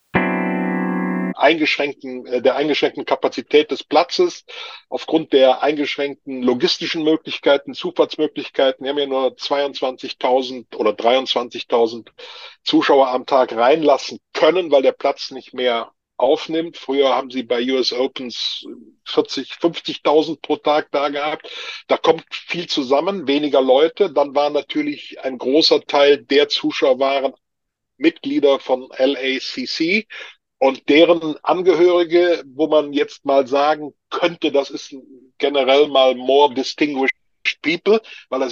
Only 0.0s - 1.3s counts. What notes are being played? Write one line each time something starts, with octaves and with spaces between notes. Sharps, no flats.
F#3 B3 C4 D4 E4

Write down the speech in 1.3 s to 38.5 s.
eingeschränkten, äh, der eingeschränkten Kapazität des Platzes, aufgrund der eingeschränkten logistischen Möglichkeiten, Zufahrtsmöglichkeiten. Wir haben ja nur 22.000 oder 23.000 Zuschauer am Tag reinlassen können, weil der Platz nicht mehr aufnimmt. Früher haben sie bei US Opens 40, 50.000 pro Tag da gehabt. Da kommt viel zusammen, weniger Leute. Dann war natürlich ein großer Teil der Zuschauer waren Mitglieder von LACC und deren Angehörige, wo man jetzt mal sagen könnte, das ist generell mal more distinguished people, weil das